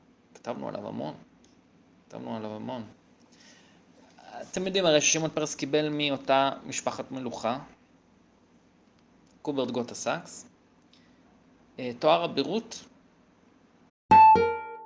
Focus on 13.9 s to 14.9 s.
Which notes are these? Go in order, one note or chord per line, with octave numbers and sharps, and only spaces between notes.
A5
A#4